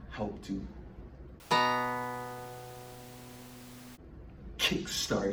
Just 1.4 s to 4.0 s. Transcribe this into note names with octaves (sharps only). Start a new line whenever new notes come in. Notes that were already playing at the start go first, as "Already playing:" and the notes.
B2 B3 A#5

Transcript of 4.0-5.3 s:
kickstart